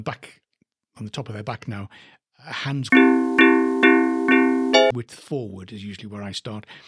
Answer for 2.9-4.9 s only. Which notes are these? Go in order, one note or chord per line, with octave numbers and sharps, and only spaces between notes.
C4 E4 G4
C4 E4 G4
C4 E4 G4
C4 E4 G4
G#4 C5 E5 G#5